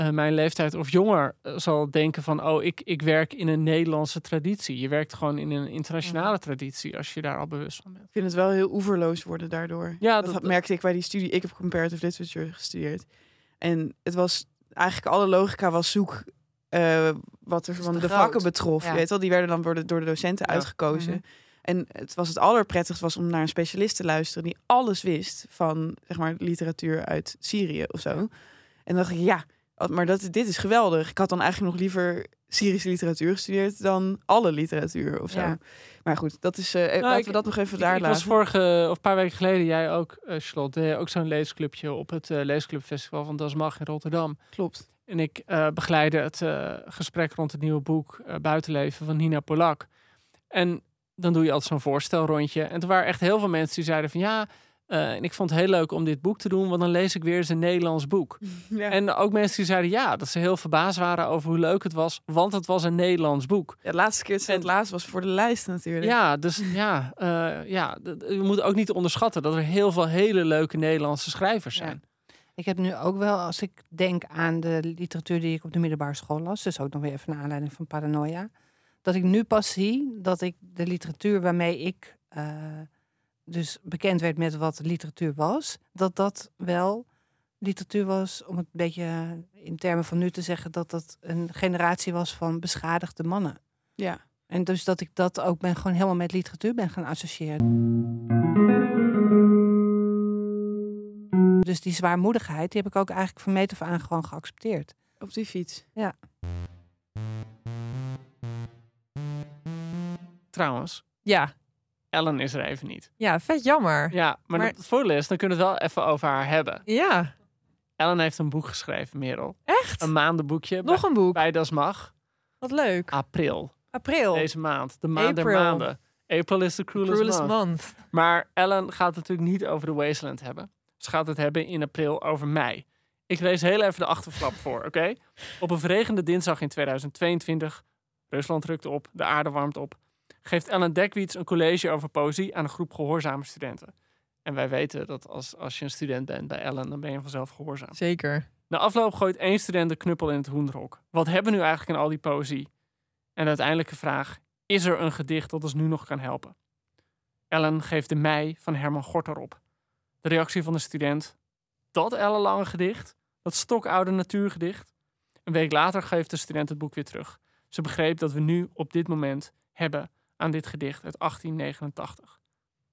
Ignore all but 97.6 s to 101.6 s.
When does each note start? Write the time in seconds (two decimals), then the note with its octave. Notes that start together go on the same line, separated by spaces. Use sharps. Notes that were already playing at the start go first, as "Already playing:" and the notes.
Already playing: A#2
98.30 A#2
98.43 E3
98.56 G#3
98.68 B3
98.81 B3
98.97 A#3
99.14 G#3
99.31 G#3
101.33 F#3